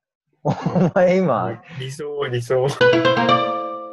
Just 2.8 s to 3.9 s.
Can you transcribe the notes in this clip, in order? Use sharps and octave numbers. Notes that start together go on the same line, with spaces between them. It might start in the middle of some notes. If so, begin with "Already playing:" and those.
B4
E4
C5
A#3
D5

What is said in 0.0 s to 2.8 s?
お前今、理想、理想。